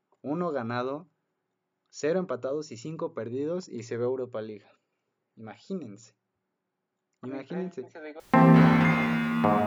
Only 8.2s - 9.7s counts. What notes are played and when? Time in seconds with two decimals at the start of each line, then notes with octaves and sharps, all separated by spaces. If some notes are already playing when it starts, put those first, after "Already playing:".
8.34 E3 A#3 C4 G4 E5 A5
8.54 G#1 F2 D3
8.81 D#2 C7
9.44 G#2